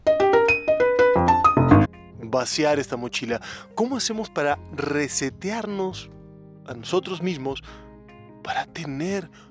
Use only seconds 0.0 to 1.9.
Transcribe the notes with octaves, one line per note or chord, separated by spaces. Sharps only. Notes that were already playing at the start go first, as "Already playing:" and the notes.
D#5
G4
A#4
D#7
D#5
B4
B4
F2
A5
D#6
F1
G#1